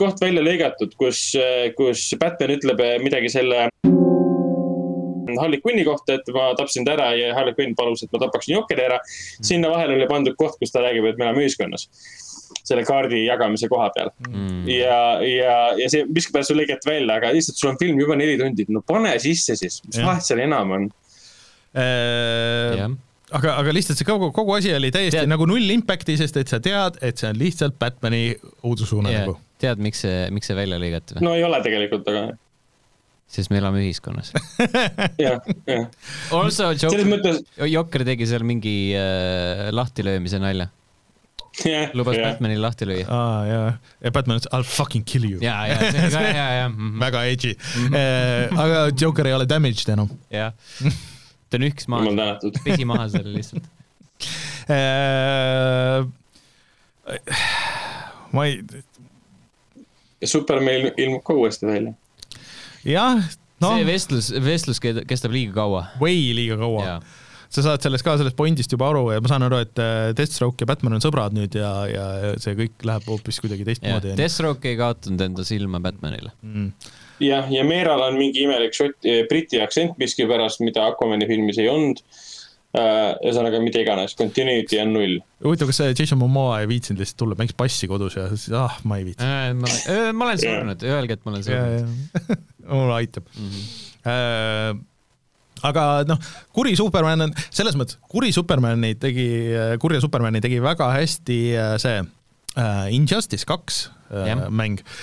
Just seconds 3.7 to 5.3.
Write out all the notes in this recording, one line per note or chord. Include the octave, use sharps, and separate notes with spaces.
F3 F#3 C4 C#4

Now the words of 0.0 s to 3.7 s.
koht välja lõigatud, kus, kus Batman ütleb midagi selle